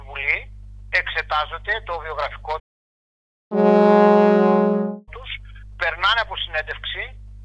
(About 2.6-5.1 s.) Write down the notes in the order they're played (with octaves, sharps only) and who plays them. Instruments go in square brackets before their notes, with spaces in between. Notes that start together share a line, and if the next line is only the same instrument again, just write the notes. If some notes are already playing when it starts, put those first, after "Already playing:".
[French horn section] F#3 G#3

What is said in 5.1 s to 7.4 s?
τους, περνάνε από συνέντευξη,